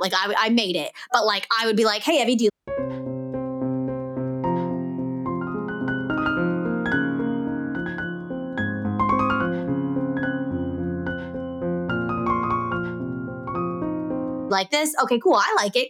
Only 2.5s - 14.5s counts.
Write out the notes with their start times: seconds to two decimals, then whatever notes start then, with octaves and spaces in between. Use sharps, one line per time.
2.67 C#5
2.77 C3 C5
3.06 C3
3.34 C4
3.61 C3
3.88 C4
4.17 C3
4.44 F3 A#5
4.71 C3
4.98 C3
5.26 F3 C6
5.41 F6
5.47 D#6
5.54 G#3
5.68 F#6
5.81 C3
5.88 F#6
6.10 D#4 F6
6.18 D#6
6.26 F6
6.37 F3
6.65 A#3
6.86 G#6
6.92 C#3 F#6
7.19 A#3
7.47 D#4
7.75 F3 F#6
7.86 G#6
7.98 F3 F#6
8.30 C4
8.58 G#2 G#6
8.85 G#2
8.99 C6
9.09 C4 C#6
9.19 D#6
9.30 F6
9.40 F3 F#6
9.67 C#3
9.96 C4
10.17 G#6
10.23 C4 F#6
10.50 F2
10.78 F3
11.06 C4 F#6
11.34 C4
11.62 F3
11.88 A#2 F6
12.09 D#6
12.17 A#2
12.26 C#6
12.30 C6
12.43 A#2 D#6
12.50 C#6
12.71 F3 F6
13.00 C3
13.28 C4
13.47 C#6
13.54 F3 D#6
13.82 D#4
14.10 C4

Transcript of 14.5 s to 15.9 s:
like this? Okay, cool. I like it.